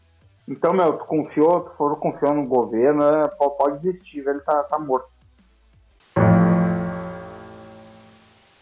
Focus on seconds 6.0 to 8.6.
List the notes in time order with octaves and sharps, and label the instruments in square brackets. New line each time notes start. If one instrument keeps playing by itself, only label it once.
[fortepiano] A1 F2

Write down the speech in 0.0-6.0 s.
Então, meu, tu confiou, tu for, confiou no governo, é, pode desistir, velho, tá, tá morto.